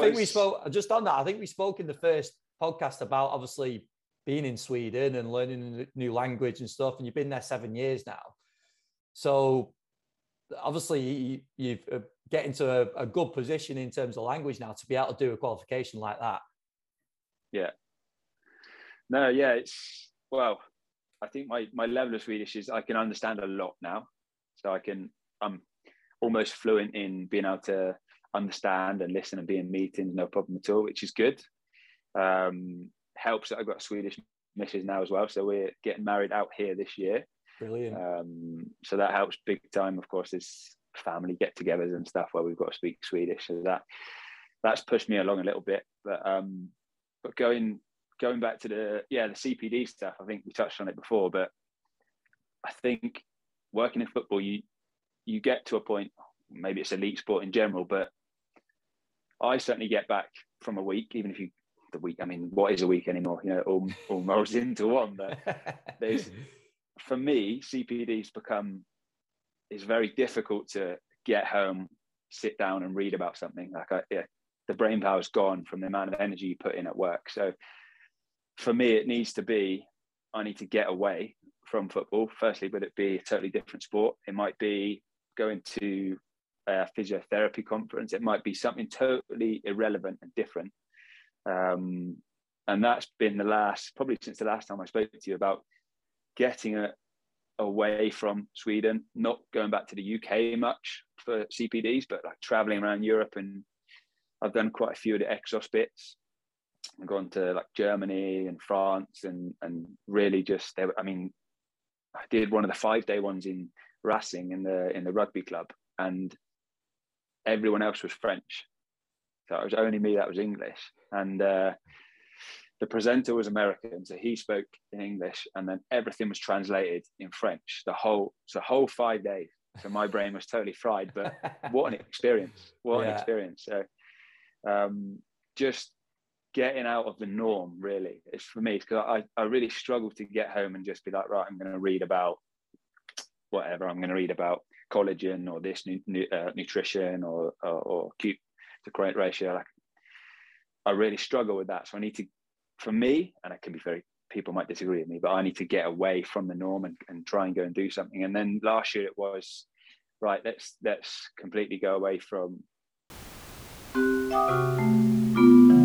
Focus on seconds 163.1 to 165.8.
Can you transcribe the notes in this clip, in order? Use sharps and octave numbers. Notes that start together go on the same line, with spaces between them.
C4 G4 F#6
E5 F#5 G5 D6 D#6
C3 F#4 C#6 E6 F6
A3
B3 F4 D6
C#3 E3 F#3